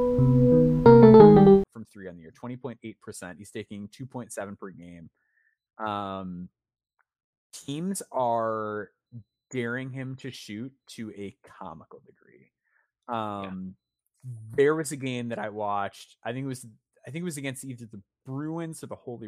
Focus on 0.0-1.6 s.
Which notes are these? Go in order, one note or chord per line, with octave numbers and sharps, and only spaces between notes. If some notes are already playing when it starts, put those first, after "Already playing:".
Already playing: B3 B4
C3
D#3
C3 A#3 A#4
A3 A4
A4
D#3 G#3 G#4
G3 G4
G4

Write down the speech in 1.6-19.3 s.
from three on the year, 20.8%. He's taking 2.7 per game. Um, teams are daring him to shoot to a comical degree. Um, yeah. there was a game that I watched. I think it was I think it was against either the Bruins or the Holy